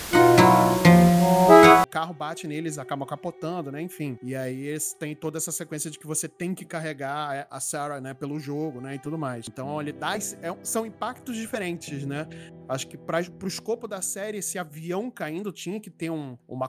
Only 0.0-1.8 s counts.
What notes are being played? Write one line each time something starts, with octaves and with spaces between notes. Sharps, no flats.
B2 D#4 F4 F#5
F#3 E4
D#2 F3
F#3
E4 G#4 E5
B4 C#5 F#5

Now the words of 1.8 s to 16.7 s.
carro bate neles, acaba capotando, né, enfim. E aí eles têm toda essa sequência de que você tem que carregar a Sarah, né, pelo jogo, né, e tudo mais. Então, ele dá, é são impactos diferentes, né. Acho que pra, pro escopo da série, esse avião caindo tinha que ter um- uma